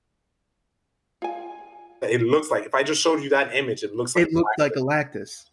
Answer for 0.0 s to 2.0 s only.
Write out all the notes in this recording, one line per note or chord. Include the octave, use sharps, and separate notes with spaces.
F4 G#5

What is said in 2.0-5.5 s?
It looks like if I just showed you that image, it looks like. It looked Galactus. like Galactus.